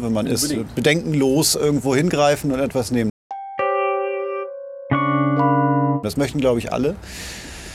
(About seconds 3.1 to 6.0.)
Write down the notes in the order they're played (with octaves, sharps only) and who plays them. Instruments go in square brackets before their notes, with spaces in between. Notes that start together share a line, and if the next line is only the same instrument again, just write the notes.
[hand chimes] G5
[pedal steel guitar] G4 [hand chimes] C5 C#5
[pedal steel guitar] C#3 D4 C#6
[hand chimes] A#4 F5 B5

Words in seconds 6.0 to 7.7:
Das möchten, glaube ich, alle.